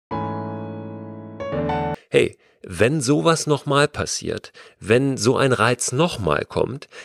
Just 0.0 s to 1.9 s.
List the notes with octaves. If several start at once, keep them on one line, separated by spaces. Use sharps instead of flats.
G#2 E3 A3 C#4 G#5 B5
C#5
E2 D3 A3 D4 D5
F#5 A5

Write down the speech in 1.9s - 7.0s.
hey, wenn sowas nochmal passiert, wenn so ein Reiz nochmal kommt,